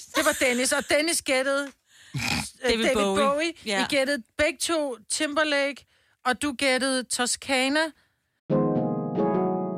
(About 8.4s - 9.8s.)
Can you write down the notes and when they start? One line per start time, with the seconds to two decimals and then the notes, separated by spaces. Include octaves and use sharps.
8.50 D#3 F3 G#3 B3 C5
8.75 C3 A#3 G#4
9.15 F#3 G#3 A3 E4 G#4 C#5
9.34 F#3 F#4